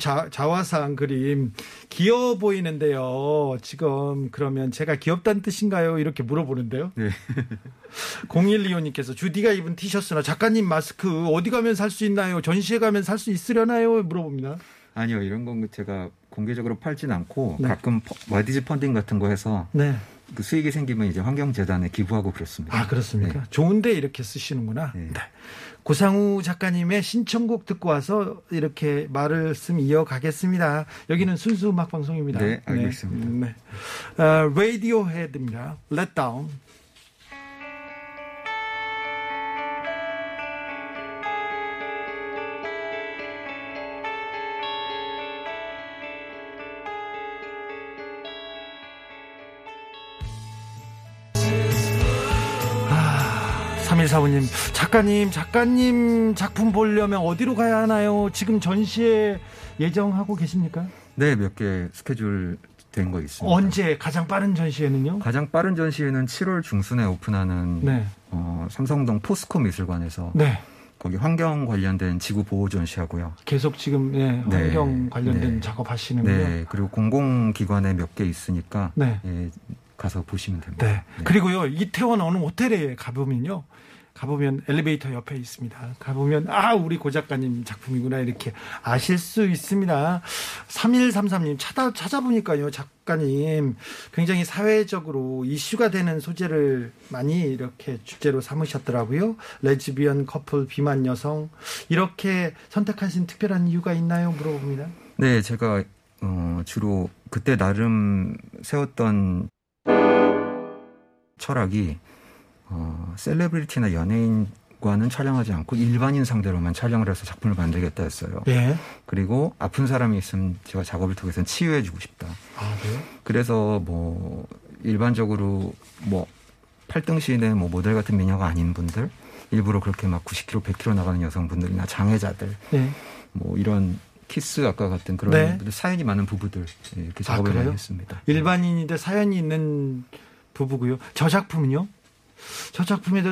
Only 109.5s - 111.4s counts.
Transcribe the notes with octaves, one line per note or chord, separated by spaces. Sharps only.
G2 E3 G#3 B3 D4